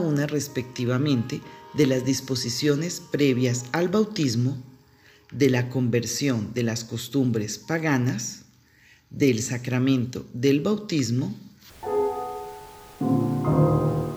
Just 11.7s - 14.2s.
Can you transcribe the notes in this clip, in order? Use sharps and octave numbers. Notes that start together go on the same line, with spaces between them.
G#4 B4 F#5 A5
A#2 D3 G3 C4
D#1 D2 D#4 F4 C6 D#6